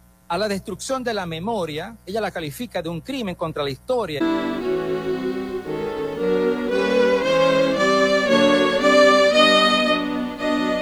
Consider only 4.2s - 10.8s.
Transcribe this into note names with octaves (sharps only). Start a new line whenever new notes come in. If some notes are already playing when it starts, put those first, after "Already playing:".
Already playing: D3 G3 B3 D4 E4
E3 A3 C#4 F#4
G3 C4
D#3 G#3 C#4 A4
F#3 B3 D4 A#4
G3 A#3 C#4 B4
E3 G#3 C#4 C5
G3 C4 D5
D3 F#3 A#3 D4 C#5
G3 C4 D5
G3 B3 D4 D#5
F#3 B3 D4
F#3 B3 D4 D#5